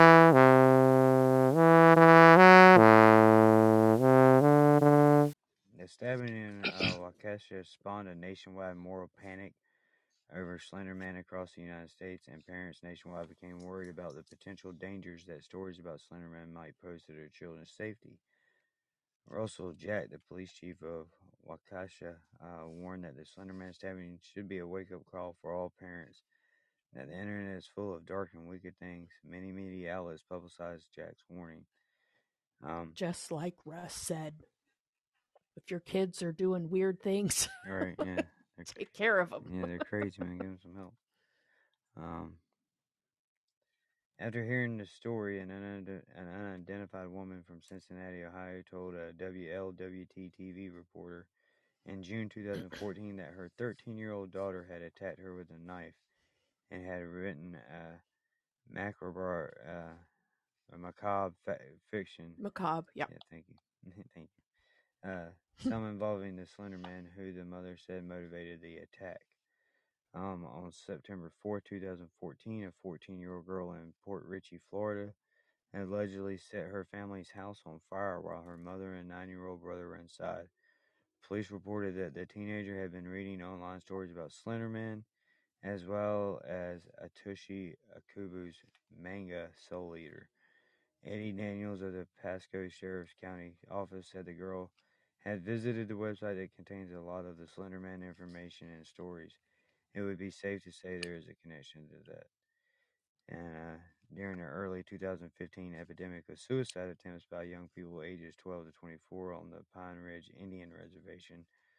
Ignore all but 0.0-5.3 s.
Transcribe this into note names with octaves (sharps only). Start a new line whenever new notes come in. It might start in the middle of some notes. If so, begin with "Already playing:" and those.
Already playing: E3
C3
E3
E3
F#3
A2
C3
D3
D3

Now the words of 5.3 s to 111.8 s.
the stabbing in uh, Waukesha spawned a nationwide moral panic over Slender Man across the United States, and parents nationwide became worried about the potential dangers that stories about Slender Man might pose to their children's safety. Russell Jack, the police chief of Waukesha, uh, warned that the Slender Man stabbing should be a wake-up call for all parents that the internet is full of dark and wicked things. Many media outlets publicized Jack's warning. Um, Just like Russ said, if your kids are doing weird things, right, yeah, take care of them. yeah, they're crazy, man. Give them some help. Um, after hearing the story, an, unide- an unidentified woman from Cincinnati, Ohio, told a WLWT TV reporter in June 2014 that her 13-year-old daughter had attacked her with a knife and had written a macabre, uh, a macabre fa- fiction Macabre, yeah. Yeah, thank you. thank you. Uh, some involving the Slender Man, who the mother said motivated the attack. Um, on September 4, 2014, a 14 year old girl in Port Richey, Florida, allegedly set her family's house on fire while her mother and 9 year old brother were inside. Police reported that the teenager had been reading online stories about Slender Man, as well as Atsushi Ohkubo's manga Soul Eater. Eddie Daniels of the Pasco Sheriff's County office said the girl had visited the website that contains a lot of the Slender Man information and stories. It would be safe to say there is a connection to that. And uh, during the early 2015 epidemic of suicide attempts by young people ages 12 to 24 on the Pine Ridge Indian Reservation,